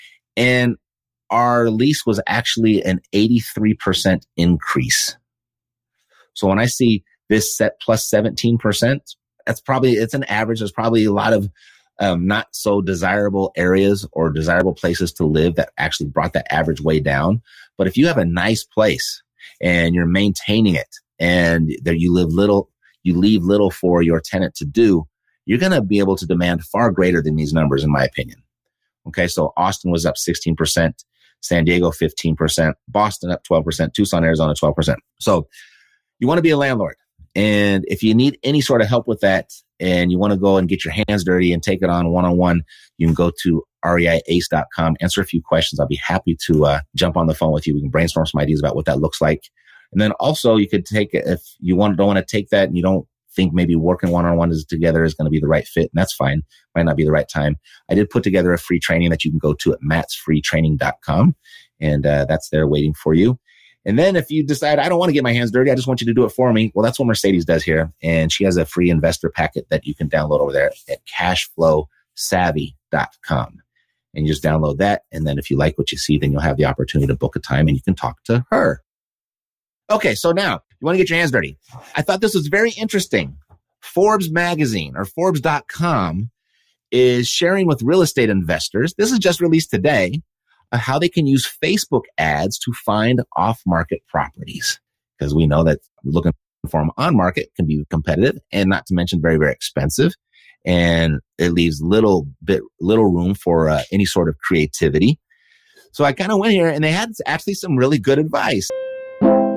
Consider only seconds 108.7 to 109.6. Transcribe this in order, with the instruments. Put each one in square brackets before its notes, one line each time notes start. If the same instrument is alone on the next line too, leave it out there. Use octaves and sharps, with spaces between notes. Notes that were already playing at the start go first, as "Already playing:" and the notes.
Already playing: [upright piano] C5
[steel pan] G#3 C4 E4